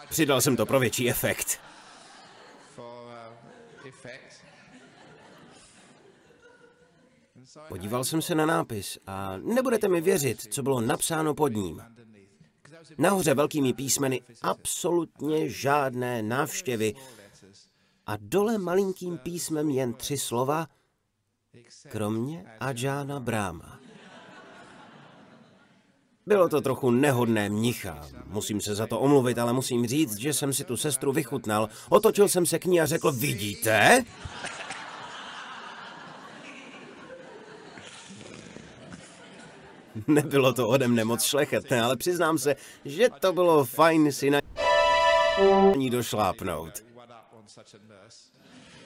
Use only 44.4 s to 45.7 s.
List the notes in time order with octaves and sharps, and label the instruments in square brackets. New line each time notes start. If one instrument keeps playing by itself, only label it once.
[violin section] D5 E5 B5
[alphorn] G3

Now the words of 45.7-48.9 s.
ní došlápnout.